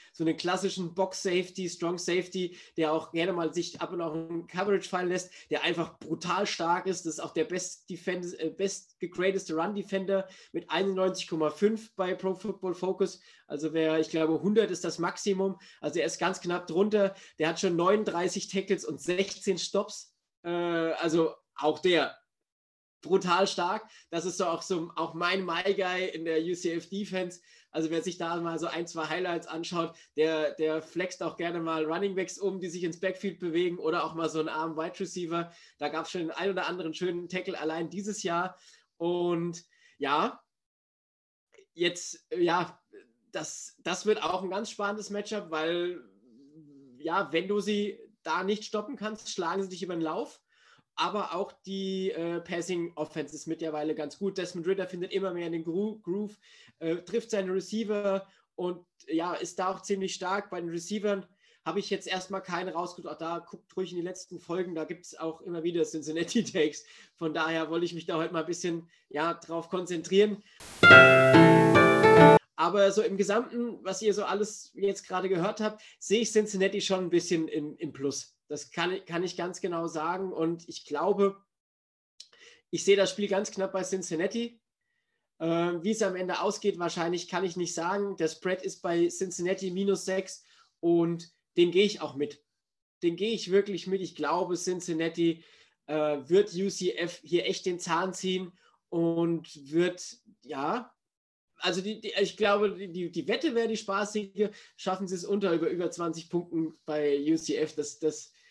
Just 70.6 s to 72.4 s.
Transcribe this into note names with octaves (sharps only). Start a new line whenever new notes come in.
F5
C3 E5
E3 A3
C3 D5
A4
E3 A3 D4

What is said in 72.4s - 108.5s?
Aber so im Gesamten, was ihr so alles jetzt gerade gehört habt, sehe ich Cincinnati schon ein bisschen im, im Plus. Das kann, kann ich ganz genau sagen. Und ich glaube, ich sehe das Spiel ganz knapp bei Cincinnati. Äh, wie es am Ende ausgeht, wahrscheinlich kann ich nicht sagen. Der Spread ist bei Cincinnati minus 6 und den gehe ich auch mit. Den gehe ich wirklich mit. Ich glaube, Cincinnati äh, wird UCF hier echt den Zahn ziehen und wird, ja, also die, die, ich glaube, die, die Wette wäre die spaßige. Schaffen sie es unter über, über 20 Punkten bei UCF? Das, das,